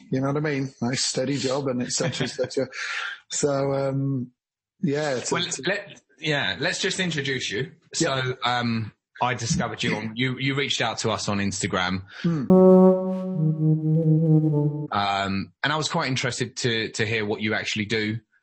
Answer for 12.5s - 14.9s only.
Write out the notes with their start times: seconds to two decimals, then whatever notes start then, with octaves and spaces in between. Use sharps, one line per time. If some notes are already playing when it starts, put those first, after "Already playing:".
Already playing: F#3
13.34 D#3
13.57 D#3
13.80 D#3
13.96 E3
14.04 D#3
14.20 E3
14.27 D#3
14.42 D#3
14.51 D3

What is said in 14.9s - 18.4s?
um, and I was quite interested to to hear what you actually do